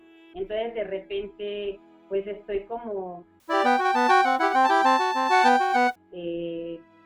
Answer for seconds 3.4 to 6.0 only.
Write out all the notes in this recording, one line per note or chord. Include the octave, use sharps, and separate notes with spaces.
E4 G4 D5
B3 G5
F#4
G5
B3 A5
F#4 G5
C4 F#5
E4 G4 F#5
C4 G5
A5
E4 G4 G5
C4 A5
F#4
C4
F#4 F#5
B3 G5
F#4
B3 F#5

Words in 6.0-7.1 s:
eh,